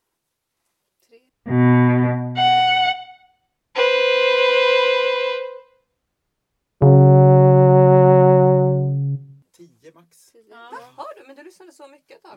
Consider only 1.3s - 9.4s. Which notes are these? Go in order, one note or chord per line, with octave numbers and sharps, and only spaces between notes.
B2
F#5
B4 C5
C#3 F#3